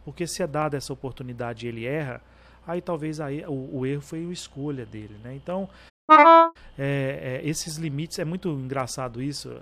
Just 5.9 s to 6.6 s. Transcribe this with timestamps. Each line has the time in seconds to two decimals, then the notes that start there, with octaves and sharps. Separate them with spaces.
6.10 D#4
6.17 D4
6.24 E4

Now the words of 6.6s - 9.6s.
é, é, esses limites, é muito engraçado isso.